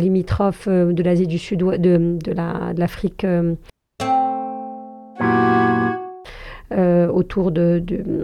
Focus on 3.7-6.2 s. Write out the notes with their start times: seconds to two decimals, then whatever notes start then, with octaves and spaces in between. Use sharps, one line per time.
4.00 A3 C4
5.20 F#2 A#2 B3 E4 F#4 G4 G#6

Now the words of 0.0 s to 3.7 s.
limitrophes de l'Asie du Sud, de, de l'Afrique